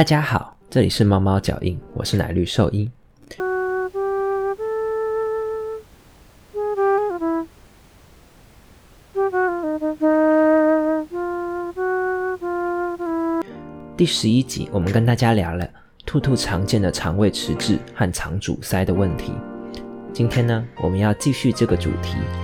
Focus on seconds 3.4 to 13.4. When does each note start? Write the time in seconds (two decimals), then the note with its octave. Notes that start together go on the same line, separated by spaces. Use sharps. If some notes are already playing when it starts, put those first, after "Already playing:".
Already playing: F#4
3.94 G4
4.58 A4
6.54 G#4
6.76 G4
6.98 G#4
7.10 F4
7.20 E4
9.15 G4
9.32 F#4
9.48 F4
9.63 D#4
9.80 D#4
10.00 D#4
11.11 F4
11.76 F#4
12.41 F4
12.99 F4
13.06 E4